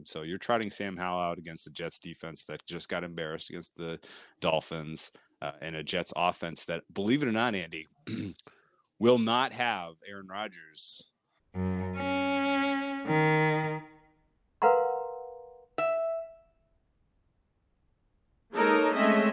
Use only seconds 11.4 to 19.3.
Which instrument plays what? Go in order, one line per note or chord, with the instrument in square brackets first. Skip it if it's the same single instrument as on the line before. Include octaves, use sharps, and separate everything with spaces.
[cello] F#2
C#4
D#3
[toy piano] A#4 B4 F5 F#5 A#5 C6
[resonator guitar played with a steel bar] E5
[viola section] G#3 A#3 D#4 A4 A#4 C#5
G#3 A3 C4 C#4 D#5 E5